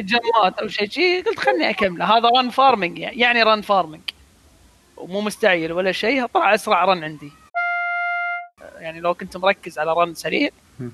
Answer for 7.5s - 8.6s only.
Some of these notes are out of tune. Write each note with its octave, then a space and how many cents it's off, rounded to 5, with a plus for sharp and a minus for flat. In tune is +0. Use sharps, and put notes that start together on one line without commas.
F5 +5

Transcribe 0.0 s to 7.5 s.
gem ات أو شيء شيء قلت خلني أكمله. هذا run farming يعني. run farming ومو مستعجل ولا شيء. طلع أسرع run عندي.